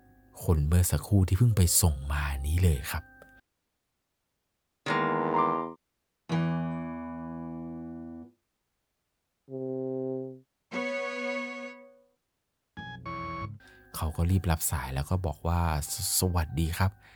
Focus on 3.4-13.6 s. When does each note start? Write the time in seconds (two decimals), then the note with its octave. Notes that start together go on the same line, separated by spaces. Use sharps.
4.86 E2 D#3 G#3 A#3
5.34 A#5 C6 D6
6.29 E2 E3
9.50 C3
10.72 B3 C#5
12.77 B1 F2 G#5
13.06 E2 C#5 C#6
13.41 G#2 C#3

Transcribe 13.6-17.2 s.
เขาก็รีบรับสายแล้วก็บอกว่าสสวัสดีครับ